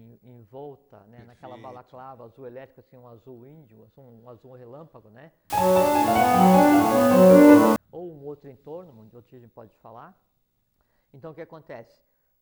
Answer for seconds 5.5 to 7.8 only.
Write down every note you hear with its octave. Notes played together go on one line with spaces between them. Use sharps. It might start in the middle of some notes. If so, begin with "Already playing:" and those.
G#5
F#3 A5
D4 A5
A2 G#5
F5
B3 F#5
F#3 G5
D4 G#5
A2 F5
B3 C#5
F#3 C5
D4 A#4
A2 B4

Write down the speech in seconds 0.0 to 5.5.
envolta né, naquela balaclava azul elétrico, assim, um azul índio, um azul relâmpago, né?